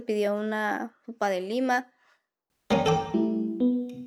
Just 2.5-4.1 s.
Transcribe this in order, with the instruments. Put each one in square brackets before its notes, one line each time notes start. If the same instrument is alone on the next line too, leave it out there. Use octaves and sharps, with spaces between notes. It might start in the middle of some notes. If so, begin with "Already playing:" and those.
[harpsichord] G3 A#3 C#4 [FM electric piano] A#5
[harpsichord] A4 G5 D6
[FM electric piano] G3 A3 E4
B3